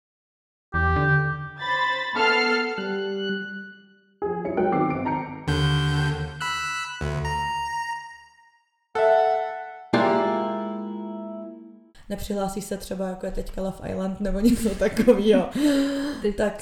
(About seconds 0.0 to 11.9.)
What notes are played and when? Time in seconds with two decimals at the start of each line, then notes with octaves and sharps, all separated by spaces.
0.74 E2 G4
0.96 D3
1.60 C5 B5 A6
2.14 B3 A4 F6 C7
2.78 G3 F#6
4.22 F3 G#4
4.44 G2 E4 C#5 C#7
4.57 F#3 G#3 A#4 G5 F#6 D7
4.72 D#3 B3 C4 D6 E6 C7
4.90 G#1 D7
5.05 A5 A#5 G6 C#7
5.47 D#2 D3 G6
6.41 B5 E6 F#6
7.01 D2
7.25 A#5
8.95 A4 E5 F#5
9.93 G#3 A#3 E4 F4 G4 D5